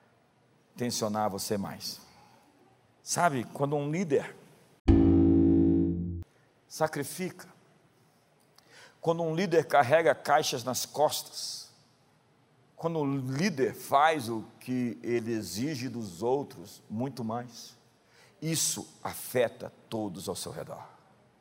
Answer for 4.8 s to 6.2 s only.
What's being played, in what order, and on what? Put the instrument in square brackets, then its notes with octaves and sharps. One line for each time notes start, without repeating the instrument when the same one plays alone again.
[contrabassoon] A1 [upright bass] F2